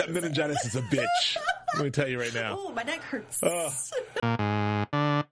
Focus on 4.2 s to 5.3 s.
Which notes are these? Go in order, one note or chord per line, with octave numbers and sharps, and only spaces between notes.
A#2
G#2
D3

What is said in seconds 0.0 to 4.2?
That meningitis is a bitch. Let me tell you right now. Oh, my neck hurts.